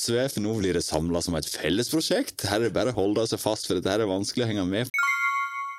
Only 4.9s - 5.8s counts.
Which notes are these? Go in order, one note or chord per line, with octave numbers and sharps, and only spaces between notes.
C#6 F6 C7 C#7